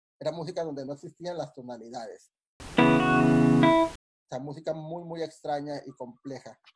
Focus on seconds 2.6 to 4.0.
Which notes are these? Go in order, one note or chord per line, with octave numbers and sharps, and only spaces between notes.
C#3 E3 B3 E4
F#4
E4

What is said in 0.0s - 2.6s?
era música donde no existían las tonalidades.